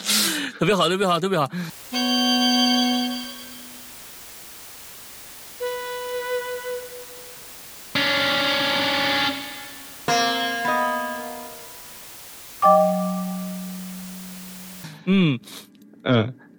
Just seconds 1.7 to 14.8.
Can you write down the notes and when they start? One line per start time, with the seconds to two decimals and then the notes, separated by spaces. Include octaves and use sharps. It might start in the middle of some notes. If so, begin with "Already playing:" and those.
1.93 B3 C#5 G6
5.60 B4
7.96 C#4 D4
10.08 A#3 C4
10.65 B3 D#5
12.62 F#3 D#5 G5 D6